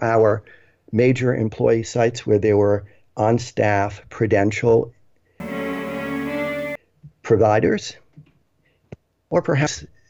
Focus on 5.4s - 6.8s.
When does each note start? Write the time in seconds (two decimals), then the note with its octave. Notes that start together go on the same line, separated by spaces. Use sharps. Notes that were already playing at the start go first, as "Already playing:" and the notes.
Already playing: D#2 D3 F#3 A3
5.49 C#4
5.89 C#4
6.27 D4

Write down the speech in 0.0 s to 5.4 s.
our major employee sites where there were on staff Prudential